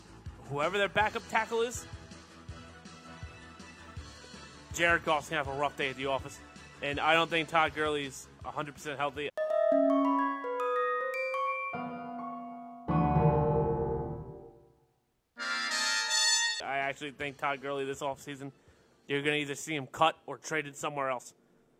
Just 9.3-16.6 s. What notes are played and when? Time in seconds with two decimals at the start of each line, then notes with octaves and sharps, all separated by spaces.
9.37 D#5
9.50 E5
9.72 C#4
9.90 C#6
10.05 B5
10.19 G#6
10.44 B4
10.60 D#6
10.76 A#6
11.01 C5
11.14 D7
11.34 C#6
11.73 B3 F5 D#6
12.18 C#6 C#7
12.88 D2 E3 B3 E4 C#6 D#7
13.15 D#1 C2
15.38 A#3 C4 E4 D5 F5
15.70 A#4 D#5 G#5 A5
16.10 A5 A#5